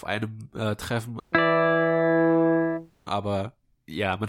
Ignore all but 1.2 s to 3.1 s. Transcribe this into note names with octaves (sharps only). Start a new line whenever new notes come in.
E3 E4 D5